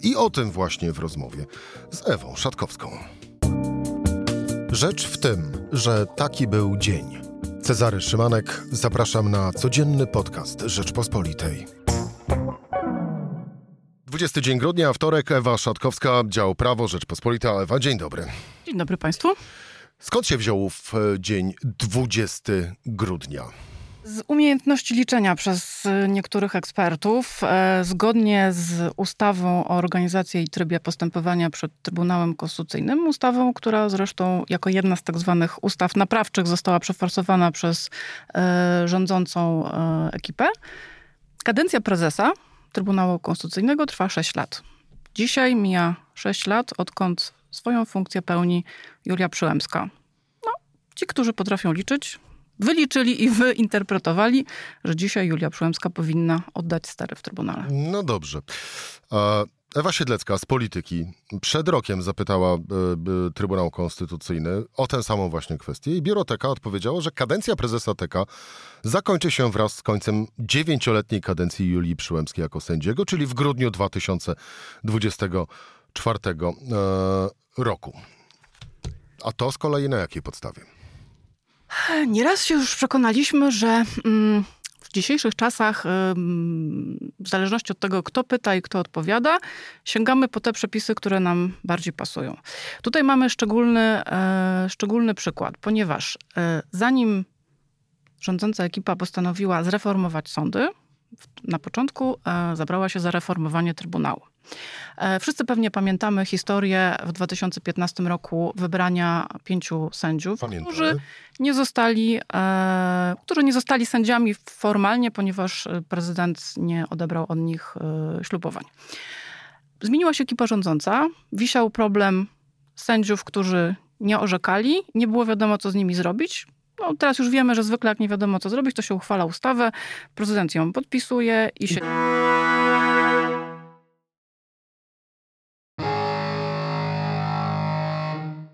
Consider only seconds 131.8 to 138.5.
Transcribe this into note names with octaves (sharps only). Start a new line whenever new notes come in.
E3 B3
D#3 G#4